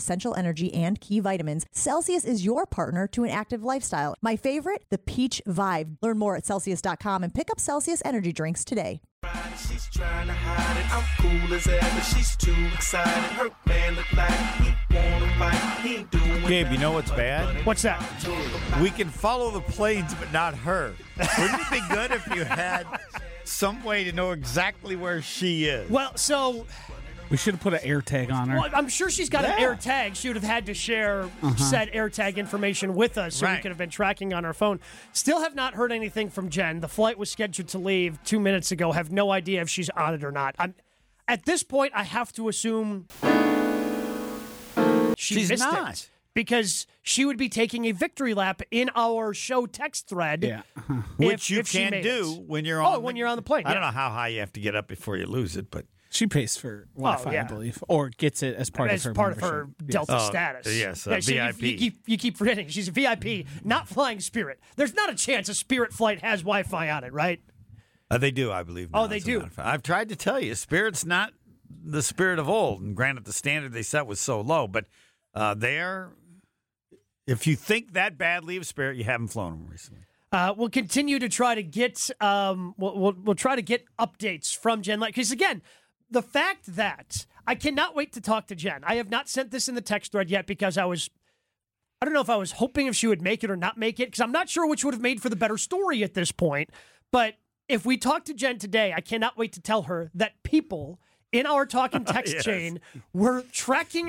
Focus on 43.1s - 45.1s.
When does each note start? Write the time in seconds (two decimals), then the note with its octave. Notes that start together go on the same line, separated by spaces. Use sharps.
43.22 C#3 E3 A3 B3 D4 D#4
44.77 D#3 F3 A3 A#3